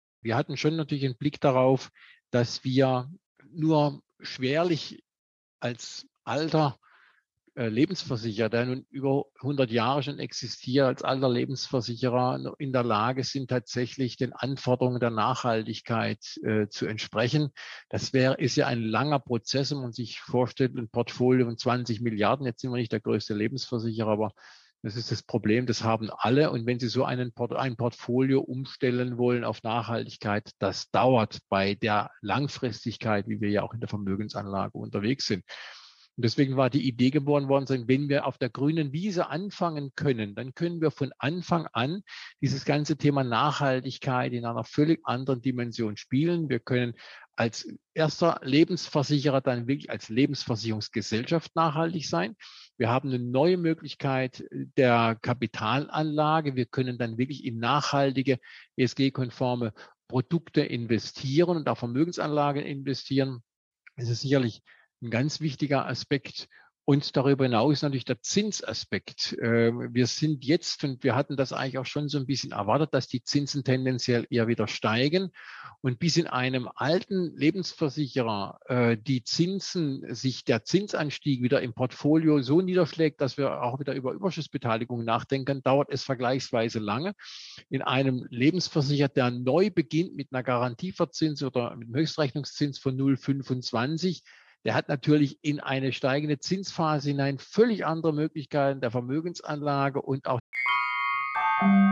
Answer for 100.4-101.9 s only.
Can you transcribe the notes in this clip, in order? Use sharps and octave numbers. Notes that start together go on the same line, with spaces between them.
A#6 C7 C#7
B5 C#6 D#6 F6 G7
F#5 A5 D6 D#6 G6
G3 F5 F#5